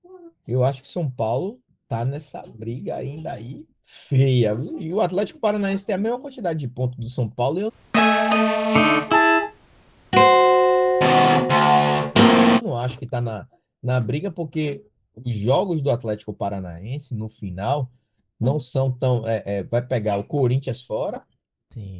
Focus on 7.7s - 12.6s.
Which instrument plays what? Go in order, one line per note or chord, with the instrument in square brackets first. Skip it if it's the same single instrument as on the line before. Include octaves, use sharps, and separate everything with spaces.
[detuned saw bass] A3 [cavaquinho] D#5 E5 G#5
[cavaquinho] D#5
[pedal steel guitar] D3 D#4
[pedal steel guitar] E4 [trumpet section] G#4 A5
[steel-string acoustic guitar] F#4 C5
[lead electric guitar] D#2 B2
D2
[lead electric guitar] F2 A2 [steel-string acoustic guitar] A#3 C4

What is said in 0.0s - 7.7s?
eu acho que São Paulo tá nessa briga ainda aí feia. E o Atlético Paranaense tem a mesma quantidade de pontos do São Paulo, e eu